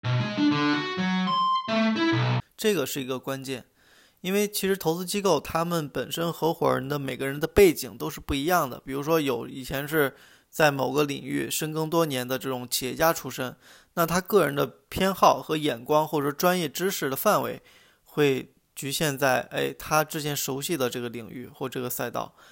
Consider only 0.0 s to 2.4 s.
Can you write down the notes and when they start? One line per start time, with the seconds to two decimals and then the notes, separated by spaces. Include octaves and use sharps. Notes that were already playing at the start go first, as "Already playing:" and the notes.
0.04 B2
0.20 G#3
0.38 D4
0.51 D3
0.74 F#4
0.98 F#3
1.27 C6
1.68 A3
1.96 E4
2.12 B1